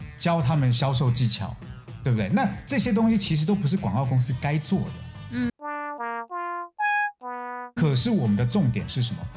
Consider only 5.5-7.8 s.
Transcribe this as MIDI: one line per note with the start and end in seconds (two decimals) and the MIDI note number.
5.61 5.96 62
5.99 6.21 58
6.31 6.64 65
6.79 7.07 80
7.23 7.66 59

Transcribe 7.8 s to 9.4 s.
可是我们的重点是什么？